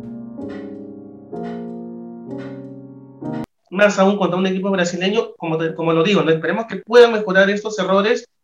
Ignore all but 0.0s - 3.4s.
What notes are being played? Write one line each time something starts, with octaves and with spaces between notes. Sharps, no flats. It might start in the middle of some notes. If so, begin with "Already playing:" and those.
Already playing: C2 A#2 G#3
G#2 G3 C#4
F3 A#3 F4 G#4
C3 G3 C#4
C3 D#3 A#3 D#4